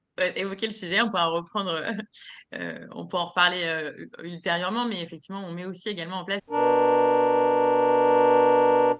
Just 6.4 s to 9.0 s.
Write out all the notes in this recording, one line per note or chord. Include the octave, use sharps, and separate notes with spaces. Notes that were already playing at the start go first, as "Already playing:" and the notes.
B2 D4 A#4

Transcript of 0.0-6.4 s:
évoqué, le sujet. On pourra reprendre, euh, on pourra en reparler euh, ultérieurement, mais effectivement, on met aussi également en place